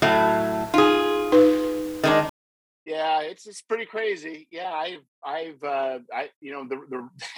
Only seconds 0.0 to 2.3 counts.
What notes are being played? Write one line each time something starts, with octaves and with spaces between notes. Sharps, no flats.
A2 F#3 A3
D#4 F4 G#4
D#4 B4
D#3 G#3 D4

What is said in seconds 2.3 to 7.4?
Yeah, it's it's pretty crazy. Yeah, I've I've uh, I you know the